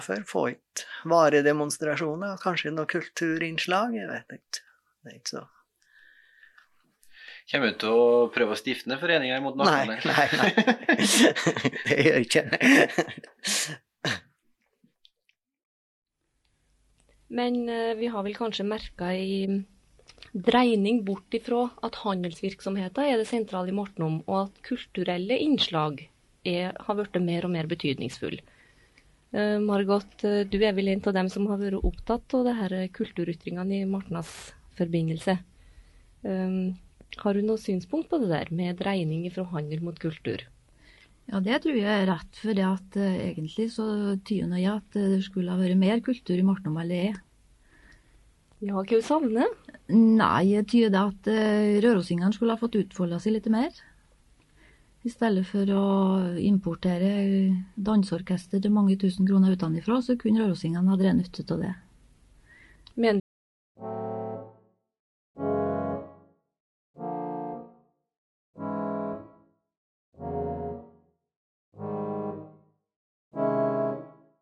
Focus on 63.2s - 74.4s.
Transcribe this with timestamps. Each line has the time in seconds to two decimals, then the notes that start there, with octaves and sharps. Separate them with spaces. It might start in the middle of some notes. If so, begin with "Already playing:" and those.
63.78 A2 F#3 A3 C4
65.37 F#2 C#3 E3 G#3 C#4
66.97 D3 F3 A#3
68.56 G#2 E3 G#3 C#4 E4
70.15 E2 C#3 F#3 A#3
71.75 G#2 D#3 G3
73.34 C3 D#3 G#3 C#4 E4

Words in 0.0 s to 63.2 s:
før, få ut varedemonstrasjoner, kanskje noe kulturinnslag. Jeg vet ikke. Det er ikke så Kommer du til å prøve å stifte foreninger mot Nei, nei, nei. det gjør jeg ikke. Men uh, vi har vel kanskje merka i dreining bort ifra at handelsvirksomheten er det sentrale i Mortenom, og at kulturelle innslag er, har blitt mer og mer betydningsfulle. Uh, Margot, uh, du er vel en av dem som har vært opptatt av det her kulturytringene i Mortenas forbindelse. Um, har du noe synspunkt på det der med dreining fra handel mot kultur? Ja, det tror jeg er rett, for det at uh, egentlig så tyder jeg at det skulle ha vært mer kultur i Morten og det er. Ja, hva savner Nei, jeg tyder at uh, rørosingene skulle ha fått utfolda seg litt mer. I stedet for å importere danseorkester til mange tusen kroner utenfra, så kunne rørosingene ha drevet nytte av det. Mener